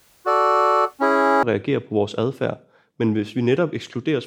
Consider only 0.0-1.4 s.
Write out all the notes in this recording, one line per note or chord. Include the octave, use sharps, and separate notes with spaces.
F#4 A4 D5
C#4 E4 G#4